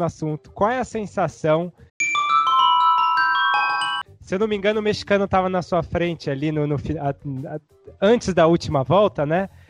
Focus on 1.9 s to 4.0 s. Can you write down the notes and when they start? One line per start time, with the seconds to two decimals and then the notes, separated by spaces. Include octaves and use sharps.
2.00 D7
2.15 D6
2.30 E6
2.47 C6
2.59 B5
2.80 E6
2.98 A#5
3.17 G6
3.35 C#6
3.54 G#5
3.70 G#5
3.81 F#7